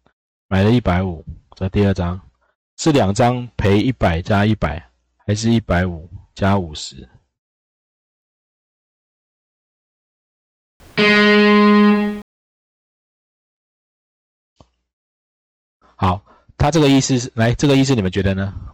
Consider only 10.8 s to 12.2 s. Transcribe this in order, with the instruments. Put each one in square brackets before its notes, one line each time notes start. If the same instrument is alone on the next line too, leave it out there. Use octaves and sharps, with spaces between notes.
[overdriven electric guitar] G#3